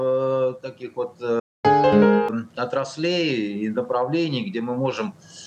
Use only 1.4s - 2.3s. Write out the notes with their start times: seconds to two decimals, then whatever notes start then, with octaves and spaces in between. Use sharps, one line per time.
1.65 D3 G#4
1.84 C5
1.92 G#3
2.02 A#4